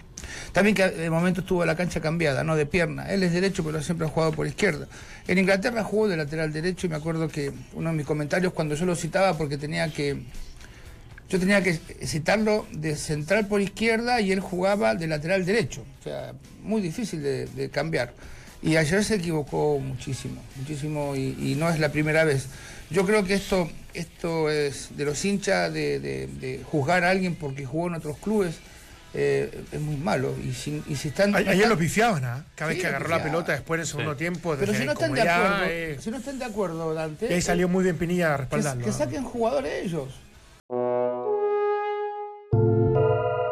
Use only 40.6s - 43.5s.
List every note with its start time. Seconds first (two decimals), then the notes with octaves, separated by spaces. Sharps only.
40.71 B2
41.26 G#4
42.53 A2 C3 F4 A4
42.95 B4 D#5 F5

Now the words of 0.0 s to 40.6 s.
También que de momento estuvo la cancha cambiada, no de pierna. Él es derecho, pero siempre ha jugado por izquierda. En Inglaterra jugó de lateral derecho y me acuerdo que uno de mis comentarios cuando yo lo citaba porque tenía que yo tenía que citarlo de central por izquierda y él jugaba de lateral derecho. O sea, muy difícil de, cambiar. Y ayer se equivocó muchísimo, muchísimo y, no es la primera vez. Yo creo que esto, esto es de los hinchas de- de juzgar a alguien porque jugó en otros clubes. Eh, es muy malo. Y si, y si están. Ayer están- lo pifiaban, ¿ah? Cada vez que agarró la pelota después en el segundo Sí. tiempo. Pero si no están de acuerdo, eh, si no están de acuerdo, Dante. y ahí salió muy bien Pinilla a que, respaldarlo. que saquen jugadores ellos.